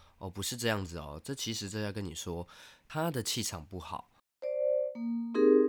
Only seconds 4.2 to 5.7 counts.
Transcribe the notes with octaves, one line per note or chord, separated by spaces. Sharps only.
C5 D5
A#3
C4 D#4 G4 G#4 A#4